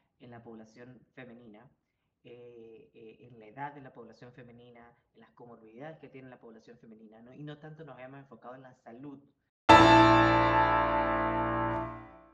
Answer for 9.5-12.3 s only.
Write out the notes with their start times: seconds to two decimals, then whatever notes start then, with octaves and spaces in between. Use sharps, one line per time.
9.69 A#1 E4 A5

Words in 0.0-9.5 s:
en la población femenina, eh, eh, en la edad de la población femenina, en las comorbilidades que tiene la población femenina, y no tanto nos habíamos enfocado en la salud